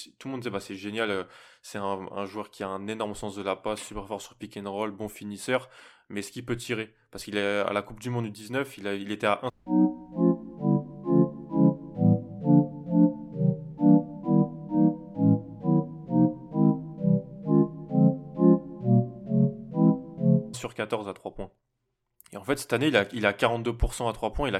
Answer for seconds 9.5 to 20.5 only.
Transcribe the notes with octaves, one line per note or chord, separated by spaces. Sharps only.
F#3 B3 D#4
F3 A3 C#4 F4
D3 G3 B3 E4
D3 F3 A3 C#4 F4
D3 F3 G#3 C#4 E4
A2 E3 G3 B3
D3 F3 A#3 D4
F3 A3 D4
C3 D#3 F#3
E3 G3 A#3 D4
D#3 G3 B3 E4
E3 G3 A#3 D#4
A2 E3 G#3 C#4
D#3 F#3 B3 E4
C3 F3 A#3 D#4
D#3 G#3 C4 E4
C3 E3 G3
D#3 G#3 C#4 F4
D3 F3 G#3 C4
F3 G#3 C#4 F4
B2 G3 A#3
C#3 F#3 A3
E3 G#3 C4 E4
C#3 F3 A3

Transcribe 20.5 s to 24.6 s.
sur 14 à 3 points. Et en fait, cette année, il a, il a 42% à 3 points, il a